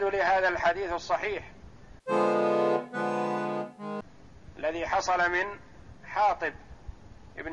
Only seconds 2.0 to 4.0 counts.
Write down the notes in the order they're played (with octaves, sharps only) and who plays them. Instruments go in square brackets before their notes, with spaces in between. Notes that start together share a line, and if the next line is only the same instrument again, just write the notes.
[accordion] D3 F3 G#3 B3 C5
D3 F3 G#3 B3 B4
D#3 G#3